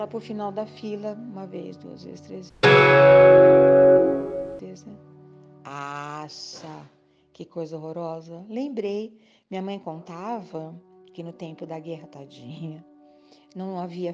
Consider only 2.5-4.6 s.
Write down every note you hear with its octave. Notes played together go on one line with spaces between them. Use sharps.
C#3 E3 F#3 C#4